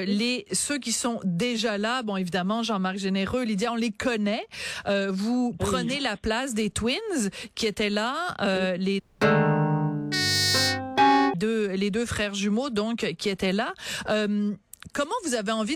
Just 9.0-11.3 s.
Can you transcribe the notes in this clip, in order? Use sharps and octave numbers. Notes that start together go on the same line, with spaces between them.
D3 D#3 G#3 A3
G2 F#4
C4
C#4 F#4 G4 G#5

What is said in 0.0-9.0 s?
les ceux qui sont déjà là, bon évidemment Jean-Marc Généreux, Lydia, on les connaît. Euh, vous prenez la place des Twins qui étaient là, euh, les